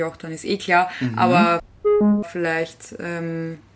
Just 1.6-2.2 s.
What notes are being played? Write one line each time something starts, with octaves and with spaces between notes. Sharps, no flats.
G#4
G#3